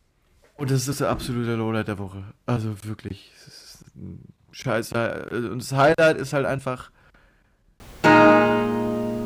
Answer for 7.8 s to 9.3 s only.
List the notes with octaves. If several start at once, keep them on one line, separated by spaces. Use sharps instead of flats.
A#2 G#3 D#4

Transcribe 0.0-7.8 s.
Und das ist der absolute Lowlight der Woche. Also wirklich. Scheiße. Und das Highlight ist halt einfach,